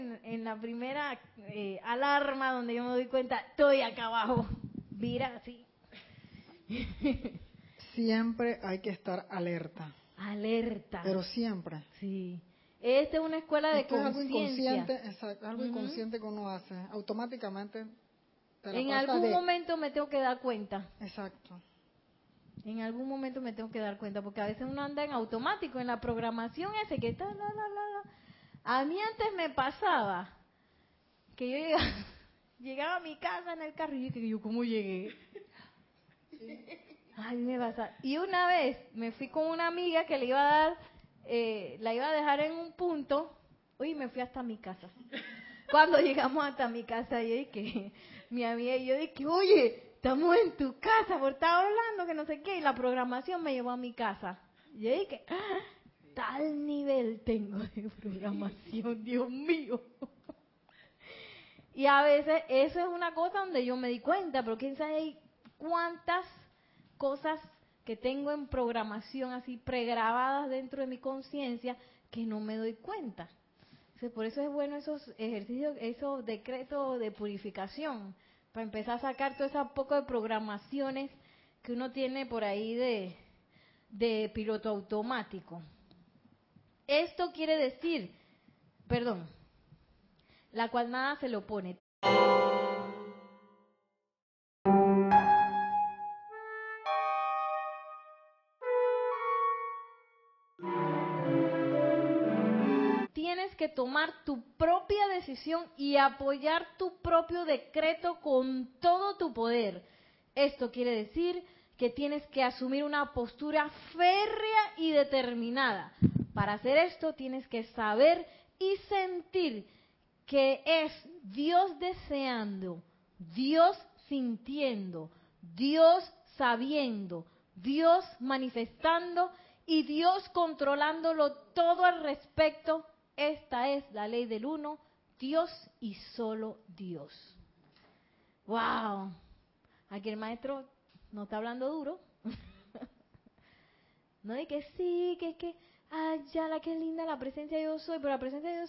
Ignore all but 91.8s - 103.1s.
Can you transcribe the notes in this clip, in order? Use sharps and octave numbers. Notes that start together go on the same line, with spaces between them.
G3 G#3 F4 B4 C5
G3
G#5
A4
D#5 G5 C#6
A4 B4
A#4 C#6
D#3 F#3 D4 F4 B5
C#3 E4 C5
D#4 D5 E5
G3 A3 B3
B3 C#4 G4 G#4 A5